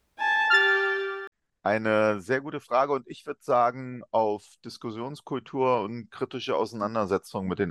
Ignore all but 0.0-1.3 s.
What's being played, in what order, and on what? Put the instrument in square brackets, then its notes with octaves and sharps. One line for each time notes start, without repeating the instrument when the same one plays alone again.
[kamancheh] G#5 A5
[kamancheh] G4 [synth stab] F6 A6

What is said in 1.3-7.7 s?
Eine sehr gute Frage und ich würde sagen auf Diskussionskultur und kritische Auseinandersetzung mit den